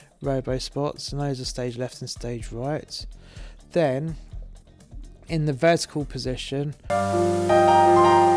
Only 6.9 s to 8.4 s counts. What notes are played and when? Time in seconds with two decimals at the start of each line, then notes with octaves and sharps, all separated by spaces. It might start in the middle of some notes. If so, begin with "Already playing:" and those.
Already playing: G2 D5 F5
7.13 F3
7.49 F3 D#5 G5
7.68 G5 A#5
7.86 F3
7.96 C6
8.04 G5 A#5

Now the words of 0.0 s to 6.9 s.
RoboSpots, and those are stage left and stage right. Then, in the vertical position